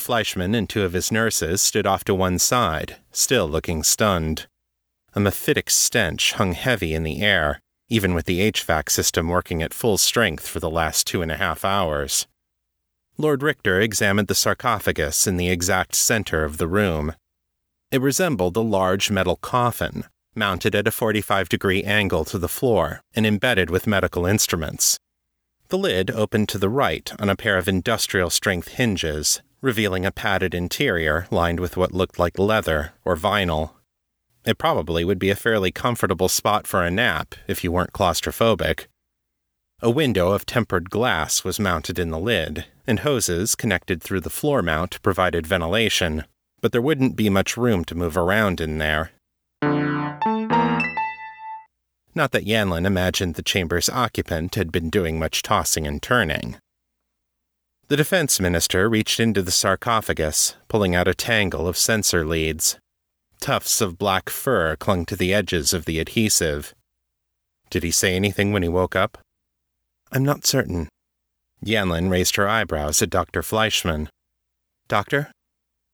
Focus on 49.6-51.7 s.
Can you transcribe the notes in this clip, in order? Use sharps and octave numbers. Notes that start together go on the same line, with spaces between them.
F2 D3
A3 A5
E2 E3 A#3 A#5
B6 E7
A5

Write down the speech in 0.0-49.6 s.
Fleischman and two of his nurses stood off to one side, still looking stunned. A mephitic stench hung heavy in the air, even with the HVAC system working at full strength for the last two and a half hours. Lord Richter examined the sarcophagus in the exact center of the room. It resembled a large metal coffin, mounted at a 45 degree angle to the floor and embedded with medical instruments. The lid opened to the right on a pair of industrial strength hinges, revealing a padded interior lined with what looked like leather or vinyl it probably would be a fairly comfortable spot for a nap if you weren't claustrophobic. A window of tempered glass was mounted in the lid, and hoses connected through the floor mount provided ventilation, but there wouldn't be much room to move around in there.